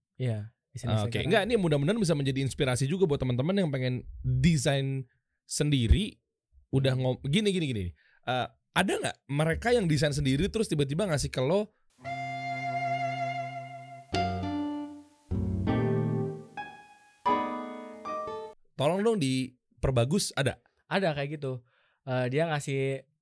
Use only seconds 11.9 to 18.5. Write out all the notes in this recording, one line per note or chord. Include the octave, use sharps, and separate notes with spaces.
C3 F5
F#2 F#4 F5
D4
C2 F#2 A2
A#2 D#3 A3 C4 G4
G#5
A3 B3 D#4 G#4 D5 B5
D#5 D6
A4